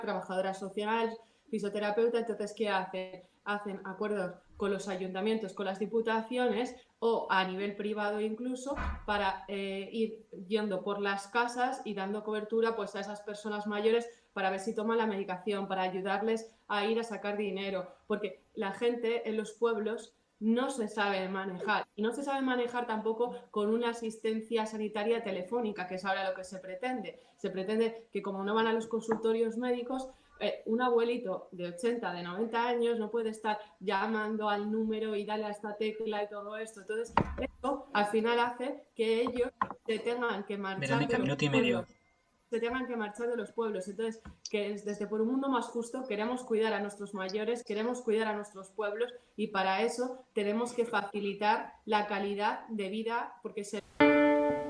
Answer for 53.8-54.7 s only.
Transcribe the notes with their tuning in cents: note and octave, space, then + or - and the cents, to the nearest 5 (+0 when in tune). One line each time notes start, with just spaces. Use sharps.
D4 +0 A4 +0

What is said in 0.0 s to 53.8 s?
trabajadora social, fisioterapeuta, entonces ¿qué hacen? Hacen acuerdos con los ayuntamientos, con las diputaciones o a nivel privado incluso para eh, ir yendo por las casas y dando cobertura pues a esas personas mayores para ver si toman la medicación, para ayudarles a ir a sacar dinero, porque la gente en los pueblos no se sabe manejar. Y no se sabe manejar tampoco con una asistencia sanitaria telefónica, que es ahora lo que se pretende. Se pretende que como no van a los consultorios médicos, eh, un abuelito de 80, de 90 años no puede estar llamando al número y darle a esta tecla y todo esto. Entonces, esto al final hace que ellos se tengan que marchar. minuto y medio se tengan que marchar de los pueblos. Entonces, que desde Por un Mundo Más Justo queremos cuidar a nuestros mayores, queremos cuidar a nuestros pueblos y para eso tenemos que facilitar la calidad de vida porque se